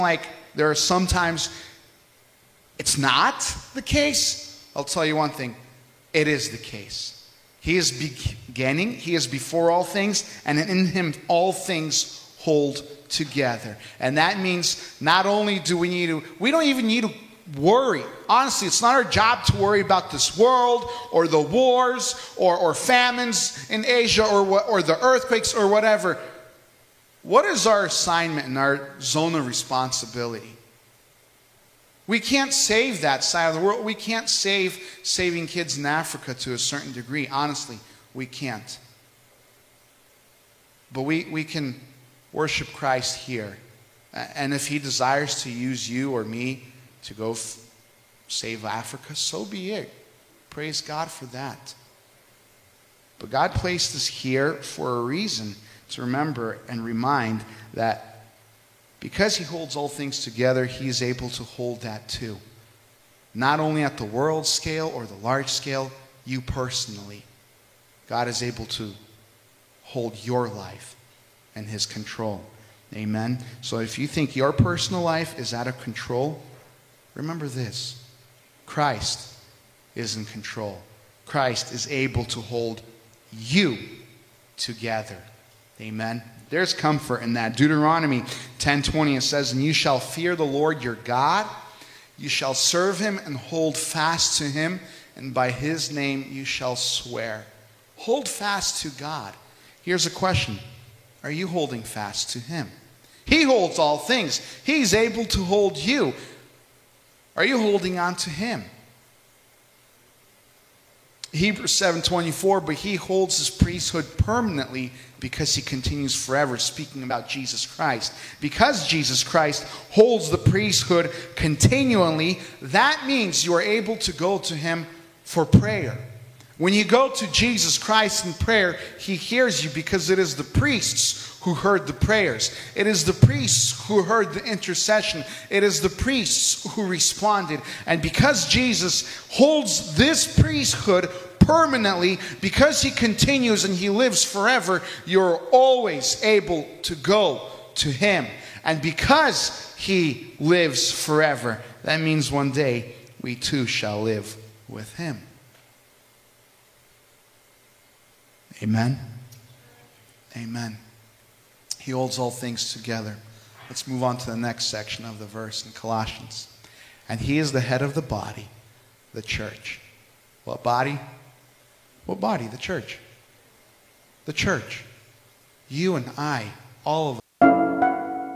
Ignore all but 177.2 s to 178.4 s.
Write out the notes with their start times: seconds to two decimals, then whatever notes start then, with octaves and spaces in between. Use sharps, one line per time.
177.42 C#4 E4 A4 F5
177.82 F#5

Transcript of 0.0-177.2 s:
like there are sometimes it's not the case, I'll tell you one thing it is the case. He is beginning, He is before all things, and in Him all things hold together. And that means not only do we need to, we don't even need to worry. Honestly, it's not our job to worry about this world or the wars or, or famines in Asia or, or the earthquakes or whatever. What is our assignment and our zone of responsibility? We can't save that side of the world. We can't save saving kids in Africa to a certain degree. Honestly, we can't. But we, we can worship Christ here. And if He desires to use you or me to go f- save Africa, so be it. Praise God for that. But God placed us here for a reason to remember and remind that because He holds all things together, He is able to hold that too. Not only at the world scale or the large scale, you personally. God is able to hold your life and His control. Amen. So if you think your personal life is out of control, remember this Christ is in control. Christ is able to hold you together. Amen. There's comfort in that. Deuteronomy 10:20 it says, "And you shall fear the Lord your God, you shall serve him and hold fast to him, and by his name you shall swear." Hold fast to God. Here's a question. Are you holding fast to him? He holds all things. He's able to hold you. Are you holding on to him? Hebrews 7:24 but he holds his priesthood permanently because he continues forever speaking about Jesus Christ because Jesus Christ holds the priesthood continually that means you are able to go to him for prayer when you go to Jesus Christ in prayer he hears you because it is the priests who heard the prayers it is the priests who heard the intercession it is the priests who responded and because Jesus holds this priesthood permanently, because He continues and He lives forever, you're always able to go to Him. And because He lives forever, that means one day we too shall live with Him. Amen. Amen. He holds all things together. Let's move on to the next section of the verse in Colossians. And He is the head of the body, the church. What body? What body? The church. The church. You and I, all of